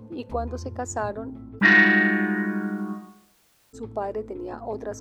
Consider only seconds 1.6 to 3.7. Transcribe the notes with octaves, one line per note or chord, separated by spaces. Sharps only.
G3 G#3 D#4 F4 F#4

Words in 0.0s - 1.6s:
y cuando se casaron